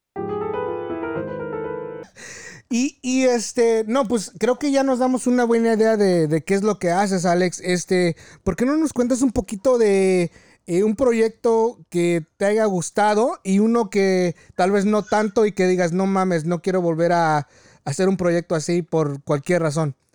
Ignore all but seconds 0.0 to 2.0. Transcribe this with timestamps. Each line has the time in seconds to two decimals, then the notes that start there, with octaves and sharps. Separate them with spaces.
0.16 G#2 F3 G#3 G4
0.29 G#4
0.41 A4
0.54 B4
0.66 F4
0.90 E4
1.03 A#4
1.15 G#1 G#2 D#3 C5
1.27 B4
1.39 A#4
1.53 A4
1.64 B4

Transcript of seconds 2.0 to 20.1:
y, y, este, no, pues creo que ya nos damos una buena idea de, qué es lo que haces, Alex. Este, ¿por qué no nos cuentas un poquito de eh, un proyecto que te haya gustado y uno que tal vez no tanto y que digas, no mames, no quiero volver a hacer un proyecto así por cualquier razón?